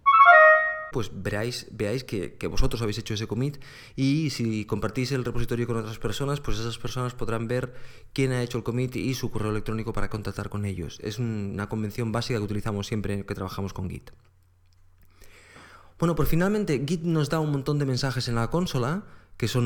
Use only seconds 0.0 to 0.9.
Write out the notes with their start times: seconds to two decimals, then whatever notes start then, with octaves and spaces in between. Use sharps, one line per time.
0.07 C#6
0.13 E6
0.20 C#6
0.26 F5
0.32 D#5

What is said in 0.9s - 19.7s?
pues veráis, veáis que, vosotros habéis hecho ese commit y si compartís el repositorio con otras personas, pues esas personas podrán ver quién ha hecho el commit y su correo electrónico para contactar con ellos. Es una convención básica que utilizamos siempre que trabajamos con Git. Bueno, pues finalmente Git nos da un montón de mensajes en la consola que son